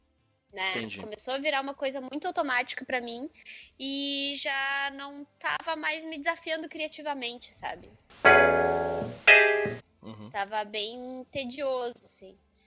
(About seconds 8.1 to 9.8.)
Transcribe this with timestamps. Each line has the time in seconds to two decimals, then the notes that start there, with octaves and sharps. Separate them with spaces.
8.25 B1 E2 C#4 F4 G#4 B4
9.27 G4 G#4 C5 D#5 E5 A5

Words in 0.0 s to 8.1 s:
né? Entendi. Começou a virar uma coisa muito automática para mim e já não tava mais me desafiando criativamente, sabe?